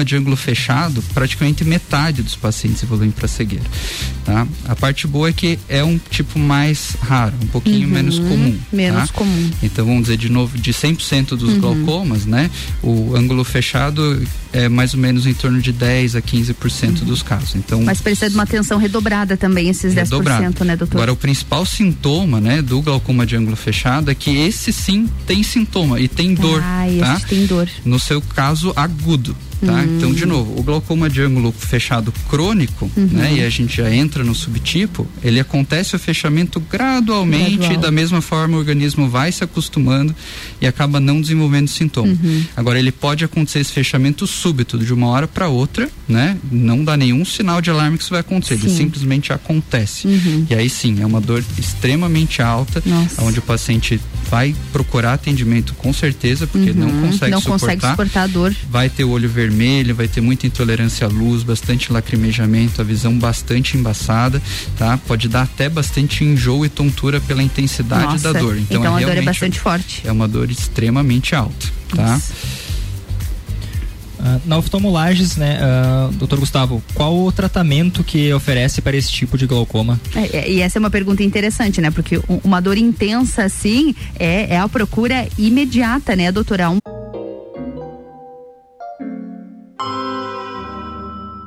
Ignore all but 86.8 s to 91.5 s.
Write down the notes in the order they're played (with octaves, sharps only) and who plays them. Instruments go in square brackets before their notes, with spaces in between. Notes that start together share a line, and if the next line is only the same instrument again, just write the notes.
[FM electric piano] A1 A#2 G#3 A4 D#5 G#5
E4 F4 G4 A#4 C5 D5
C#2 D#3 B3 C4 F4 C#5
B4 G5
D5 F5
F#3 A3 C4 C#4
[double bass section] G#2 C4 [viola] G4 B4 [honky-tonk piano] C6 [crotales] E6
[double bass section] D#2 G#2 G3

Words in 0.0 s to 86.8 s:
de ângulo fechado, praticamente metade dos pacientes evoluem para cegueira. Tá? A parte boa é que é um tipo mais raro, um pouquinho Uhum, menos comum. menos tá? comum. Então, vamos dizer de novo, de 100% dos Uhum. glaucomas, né? O ângulo fechado é mais ou menos em torno de 10 a 15% dos casos. Então, Mas precisa de uma atenção redobrada também, esses 10%, redobrado. né, doutor? Agora, o principal sintoma, né, do glaucoma de ângulo fechado é que esse sim tem sintoma e tem dor, Ah, tá? esse tem dor. No seu caso, agudo, tá? Hum. Então, de novo, o glaucoma de ângulo fechado crônico, Uhum. né, e a gente já entra no subtipo, ele acontece o fechamento gradualmente Gradual. e da mesma forma o organismo vai se acostumando e acaba não desenvolvendo sintoma. Uhum. Agora, ele pode acontecer esse fechamento súbito de uma hora para outra, né? Não dá nenhum sinal de alarme que isso vai acontecer, ele Sim. simplesmente acontece. Uhum. E aí sim, é uma dor extremamente alta, Nossa. onde o paciente vai procurar atendimento com certeza, porque não Uhum. consegue não suportar. consegue suportar a dor. Vai ter o olho vermelho, vai ter muita intolerância à luz, bastante lacrimejamento, a visão bastante embaçada, tá? Pode dar até bastante enjoo e tontura pela intensidade Nossa, da dor. Então, então a é dor é realmente bastante forte. É uma dor extremamente alta, tá? Ah, na oftalmolages, né, ah, doutor Gustavo, qual o tratamento que oferece para esse tipo de glaucoma? É, é, e essa é uma pergunta interessante, né? Porque um- uma dor intensa, assim, é, é a procura imediata, né, doutora? Um